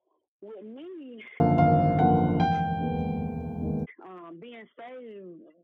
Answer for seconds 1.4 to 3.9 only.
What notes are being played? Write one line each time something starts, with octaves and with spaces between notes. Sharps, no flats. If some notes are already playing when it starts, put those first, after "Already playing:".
Already playing: G#1 F#2 D3 F3 A#3 F5
G#1 F5
F#2 D3 F3 A#3 F#5
E1 G5
D#2 D#3 G#3 B3
E1
D#2 D#3 G#3 B3